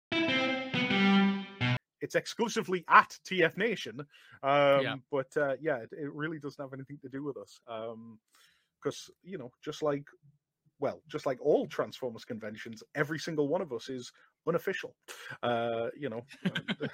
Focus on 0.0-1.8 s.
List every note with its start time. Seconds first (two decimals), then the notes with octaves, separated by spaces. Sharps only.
0.12 E4
0.29 C4
0.75 B3
0.91 G3
1.61 B2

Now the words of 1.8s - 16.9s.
it's exclusively at TF Nation. Um, Yeah. But uh, yeah, it, it really doesn't have anything to do with us. Because you know, just like well, just like all Transformers conventions, every single one of us is unofficial. Uh, you know,